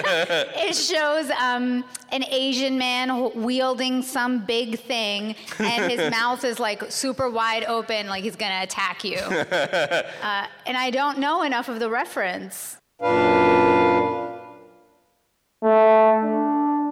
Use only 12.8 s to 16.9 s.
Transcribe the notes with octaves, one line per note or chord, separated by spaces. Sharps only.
F#2 A#2 D4 B4 F5
A3
D4